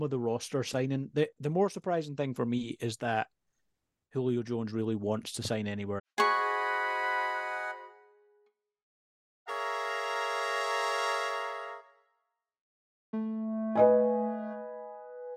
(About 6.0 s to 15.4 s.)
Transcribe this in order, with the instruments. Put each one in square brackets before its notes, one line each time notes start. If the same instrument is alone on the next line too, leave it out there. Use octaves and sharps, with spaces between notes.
[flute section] F#4 C5 B5 [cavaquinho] G#4 C#6 [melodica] D#5 F#5 G#5
[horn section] G#4 A#4 C#5 E5 F5 A#5
[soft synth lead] A3
[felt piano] B4 D#5 G#5